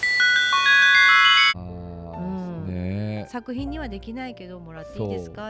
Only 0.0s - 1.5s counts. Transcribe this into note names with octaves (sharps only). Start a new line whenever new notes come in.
B6
F#6
G6
C#6
G#6
G6
C7
E6
F#7
C#7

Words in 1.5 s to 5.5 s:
あうん。ーね。作品にはできないけどもらっていいですか？